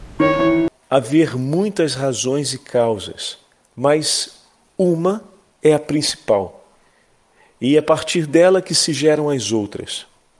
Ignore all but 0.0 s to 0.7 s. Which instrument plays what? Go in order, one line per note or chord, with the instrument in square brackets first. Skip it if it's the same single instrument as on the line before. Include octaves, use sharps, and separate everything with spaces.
[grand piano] D#3 [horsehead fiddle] C#5
[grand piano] E3